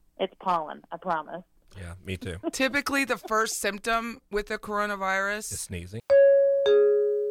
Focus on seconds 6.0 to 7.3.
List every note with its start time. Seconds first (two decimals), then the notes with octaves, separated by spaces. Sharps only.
6.10 C#5
6.66 G#4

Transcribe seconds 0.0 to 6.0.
it's pollen. I promise. Yeah, me too. typically the first symptom with the coronavirus Is sneezing?